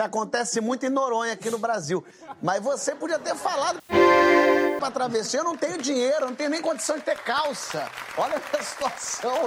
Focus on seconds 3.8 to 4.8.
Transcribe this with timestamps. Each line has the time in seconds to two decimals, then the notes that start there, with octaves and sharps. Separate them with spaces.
3.91 D4 F4 G4 C5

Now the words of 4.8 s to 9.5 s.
pra travesti, eu não tenho dinheiro, não tenho nem condição de ter calça. Olha a situação,